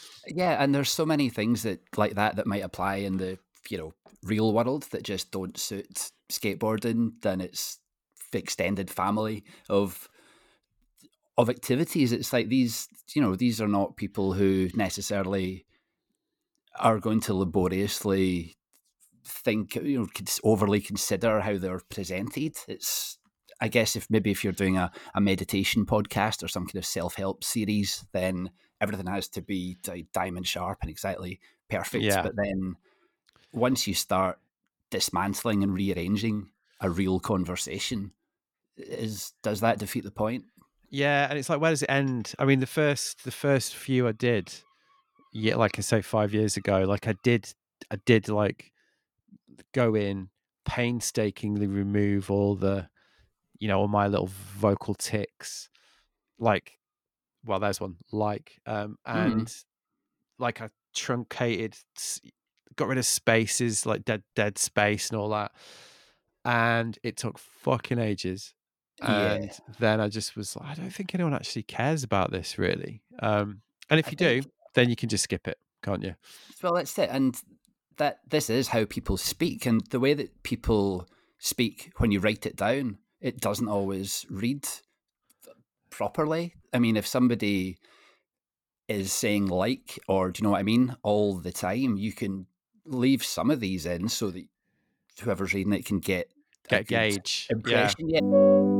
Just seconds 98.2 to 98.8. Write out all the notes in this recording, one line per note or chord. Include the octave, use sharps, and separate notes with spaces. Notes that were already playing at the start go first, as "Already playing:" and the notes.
Already playing: G2 G3 B3
C#5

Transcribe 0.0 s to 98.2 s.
Yeah, and there's so many things that like that that might apply in the you know real world that just don't suit skateboarding. Then it's extended family of of activities. It's like these you know these are not people who necessarily are going to laboriously think you know overly consider how they're presented. It's I guess if maybe if you're doing a, a meditation podcast or some kind of self help series, then everything has to be diamond sharp and exactly perfect. Yeah. But then once you start dismantling and rearranging a real conversation, is does that defeat the point? Yeah, and it's like where does it end? I mean, the first the first few I did, yeah, like I say, five years ago, like I did, I did like go in painstakingly remove all the you know, all my little vocal ticks, like, well, there's one, like, um, and mm. like I truncated, got rid of spaces, like dead, dead space and all that. And it took fucking ages. And yeah. then I just was like, I don't think anyone actually cares about this really. Um, and if I you think, do, then you can just skip it, can't you? Well, that's it. And that this is how people speak, and the way that people speak when you write it down it doesn't always read properly. I mean, if somebody is saying like, or do you know what I mean, all the time, you can leave some of these in so that whoever's reading it can get get gauge impression, yeah.